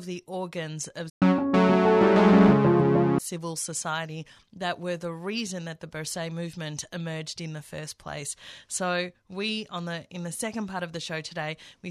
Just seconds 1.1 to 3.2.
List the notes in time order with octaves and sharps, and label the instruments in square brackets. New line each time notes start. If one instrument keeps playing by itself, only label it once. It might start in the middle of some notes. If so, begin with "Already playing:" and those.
[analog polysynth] F#3 [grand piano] C#4
[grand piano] C#4
[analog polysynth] F#3 [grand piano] A3
[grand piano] A3
A4
[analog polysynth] G3 [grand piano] E4
[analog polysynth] G#3 [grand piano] A4
[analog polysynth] G3 [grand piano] C#4
[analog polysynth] C#3 [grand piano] G#3
[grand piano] F3
F3
F3